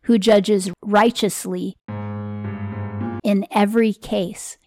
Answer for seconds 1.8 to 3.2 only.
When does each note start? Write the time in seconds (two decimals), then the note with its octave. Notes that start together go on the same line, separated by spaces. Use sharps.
1.88 G#2
2.44 G2
2.72 G#2
3.01 A#2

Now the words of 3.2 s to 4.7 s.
in every case,